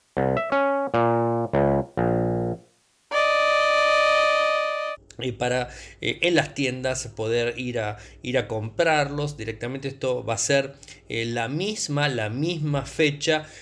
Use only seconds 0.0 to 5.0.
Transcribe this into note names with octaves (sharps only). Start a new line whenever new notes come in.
C2
E5
C#4
A#2
C#2
A#1
D5 D#5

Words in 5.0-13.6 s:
para en las tiendas poder ir a, ir a comprarlos directamente esto va a ser la misma la misma fecha